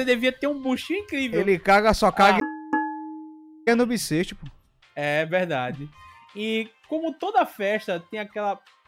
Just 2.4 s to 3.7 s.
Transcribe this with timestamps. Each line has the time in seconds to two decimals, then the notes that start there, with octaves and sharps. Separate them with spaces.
2.41 D#4
2.73 D#4